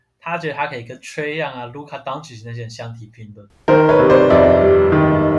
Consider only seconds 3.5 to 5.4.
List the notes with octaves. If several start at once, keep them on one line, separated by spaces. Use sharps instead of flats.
D#3 A#4 C5
B4 C#5
C3
C5 D5
F2 D5 E5
G3
D#3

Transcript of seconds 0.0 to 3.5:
他觉得他可以跟 Trey Young 啊、Luka Doncic 那些人相提并论。